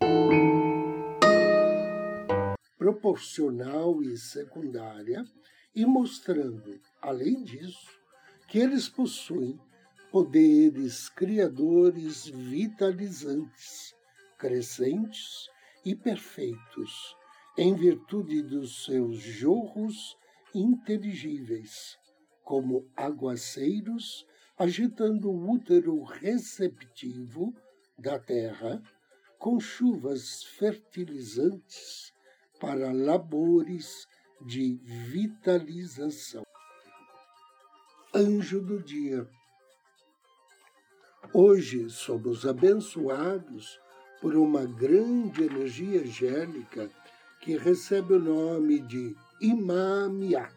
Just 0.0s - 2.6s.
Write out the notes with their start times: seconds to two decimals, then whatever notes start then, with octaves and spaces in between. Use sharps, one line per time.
0.01 E3 D#4 F4 A4 F#5
0.29 D#3 C#7 D#7
1.22 F3 G#3 D#5
2.29 G2 B4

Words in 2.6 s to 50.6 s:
proporcional e secundária, e mostrando, além disso, que eles possuem poderes criadores vitalizantes, crescentes e perfeitos em virtude dos seus jorros inteligíveis, como aguaceiros agitando o útero receptivo da terra com chuvas fertilizantes para labores de vitalização. Anjo do dia. Hoje somos abençoados por uma grande energia angélica que recebe o nome de Imamiá.